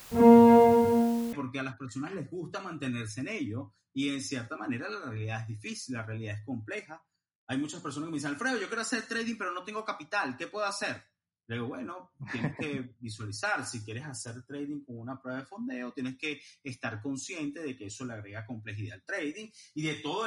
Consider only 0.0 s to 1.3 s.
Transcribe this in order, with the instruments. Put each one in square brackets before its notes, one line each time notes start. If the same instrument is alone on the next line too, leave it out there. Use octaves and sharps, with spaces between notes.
[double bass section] A#3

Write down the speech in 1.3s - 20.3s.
Porque a las personas les gusta mantenerse en ello y en cierta manera la realidad es difícil, la realidad es compleja. Hay muchas personas que me dicen, Alfredo, yo quiero hacer trading pero no tengo capital, ¿qué puedo hacer? Le digo, bueno, tienes que visualizar, si quieres hacer trading con una prueba de fondeo, tienes que estar consciente de que eso le agrega complejidad al trading y de todo